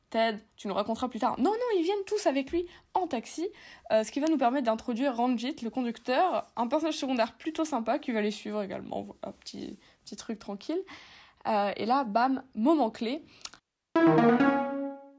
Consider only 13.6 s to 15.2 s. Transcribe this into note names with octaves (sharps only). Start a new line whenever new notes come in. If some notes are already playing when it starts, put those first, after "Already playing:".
E4
D#3
A#3
B3
C#4